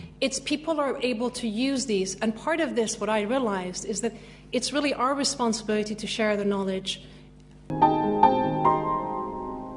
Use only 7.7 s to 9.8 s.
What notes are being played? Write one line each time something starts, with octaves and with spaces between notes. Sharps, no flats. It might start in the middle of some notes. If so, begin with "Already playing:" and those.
Already playing: D#3 C4 G#5
D#4 G5 A5
G#3
C4 G5 A5
D#3
D#4 A#5 C6